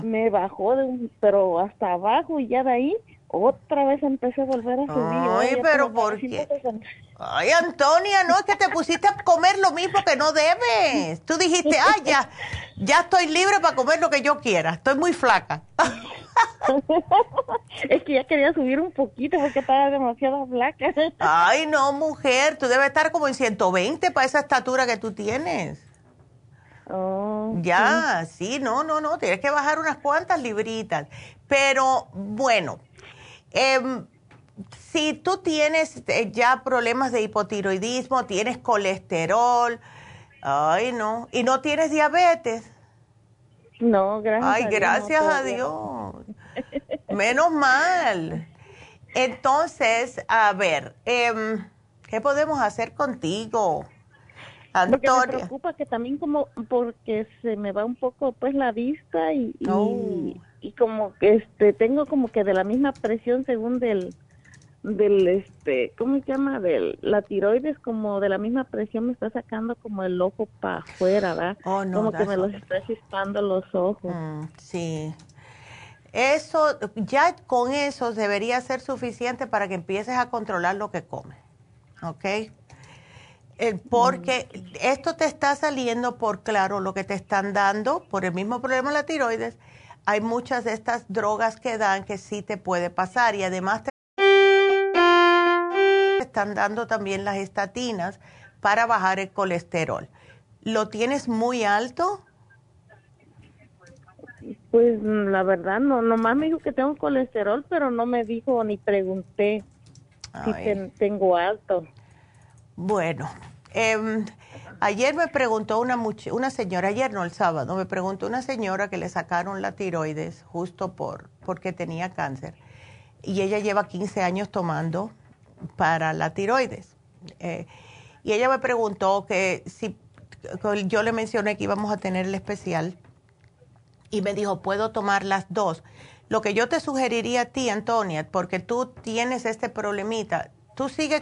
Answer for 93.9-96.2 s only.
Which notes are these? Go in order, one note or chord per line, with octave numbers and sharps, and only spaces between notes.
G4
F4
G4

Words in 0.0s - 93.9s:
me bajó, de pero hasta abajo y ya de ahí otra vez empecé a volver a subir. Ay, pero ¿por qué? Ay, Antonia, no, es que te pusiste a comer lo mismo que no debes. Tú dijiste, ay, ya, ya estoy libre para comer lo que yo quiera. Estoy muy flaca. es que ya quería subir un poquito porque estaba demasiado flaca. ay, no, mujer, tú debes estar como en 120 para esa estatura que tú tienes. Oh, ya, sí. no, no, no, tienes que bajar unas cuantas libritas. Pero bueno, eh, si tú tienes eh, ya problemas de hipotiroidismo, tienes colesterol, ay no, y no tienes diabetes. No, gracias. Ay, gracias a Dios. Menos mal. Entonces, a ver, eh, ¿qué podemos hacer contigo? Antonia. Porque me preocupa que también como porque se me va un poco pues la vista y, y, oh. y como que este tengo como que de la misma presión según del del este cómo se llama del la tiroides como de la misma presión me está sacando como el ojo para afuera ¿verdad? Oh, no, como que me los está chispando los ojos mm, sí eso ya con eso debería ser suficiente para que empieces a controlar lo que comes ¿ok? Eh, porque mm. esto te está saliendo por claro lo que te están dando por el mismo problema de la tiroides hay muchas de estas drogas que dan que sí te puede pasar y además te